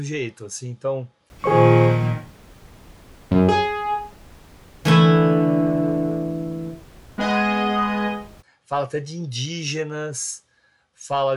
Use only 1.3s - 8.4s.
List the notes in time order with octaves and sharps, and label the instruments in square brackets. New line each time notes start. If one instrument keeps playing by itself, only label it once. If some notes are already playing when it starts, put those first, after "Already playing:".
[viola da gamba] A#2 D#3 F3 [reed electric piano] G#4 C5 C#6
[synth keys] F#2
G#4
[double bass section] D3 [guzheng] E3 A3 E4
[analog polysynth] G#3 B3 G#4 D#5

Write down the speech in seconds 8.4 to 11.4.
fala até de indígenas, fala